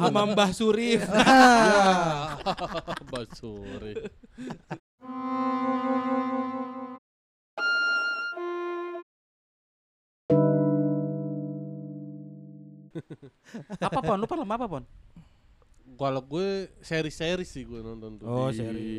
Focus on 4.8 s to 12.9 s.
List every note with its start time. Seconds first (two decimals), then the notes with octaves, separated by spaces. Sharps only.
5.04 B3 C4
7.59 F6
8.35 F4
10.30 D3 G3 D4 D#4 B4 E5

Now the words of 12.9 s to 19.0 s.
Apa pon? Lu film apa pon? Kalau gue seri-seri sih gue nonton tuh Oh, di seri.